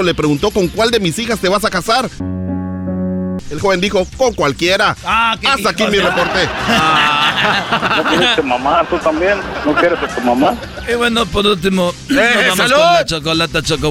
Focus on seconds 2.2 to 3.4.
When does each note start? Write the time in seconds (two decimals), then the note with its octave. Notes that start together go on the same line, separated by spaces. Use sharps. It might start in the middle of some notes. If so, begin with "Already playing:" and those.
Already playing: F#2
2.48 C#4
2.86 F#3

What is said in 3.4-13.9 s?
El joven dijo, con cualquiera. Ah, Hasta aquí mi reporte. ¿No quieres tu mamá? ¿Tú también? ¿No quieres a tu mamá? Y bueno, por último, nos vamos salud! con la chocolata Choco.